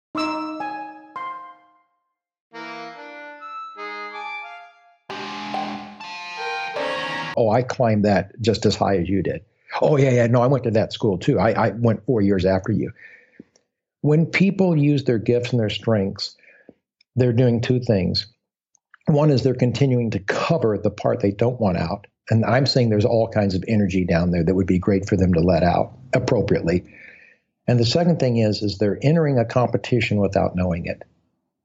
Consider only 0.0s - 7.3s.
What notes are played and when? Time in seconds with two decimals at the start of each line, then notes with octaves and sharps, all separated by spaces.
0.15 D#4 C6 D6 E6
0.60 G#5
1.16 C6
2.54 E3 A#3 F5
2.97 D4
3.41 E6
3.78 G#3 D#4 G#4
4.13 G#5 A5 D6
4.44 F5
5.10 G#3 D4 G4
5.54 F#5 G5
6.01 F5 A5
6.37 A#4 G5
6.76 E2 D#3 C#4 A4 C5 D5 A#5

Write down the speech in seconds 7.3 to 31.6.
Oh, I climbed that just as high as you did. Oh, yeah, yeah. No, I went to that school too. I, I went four years after you. When people use their gifts and their strengths, they're doing two things. One is they're continuing to cover the part they don't want out. And I'm saying there's all kinds of energy down there that would be great for them to let out appropriately. And the second thing is, is they're entering a competition without knowing it.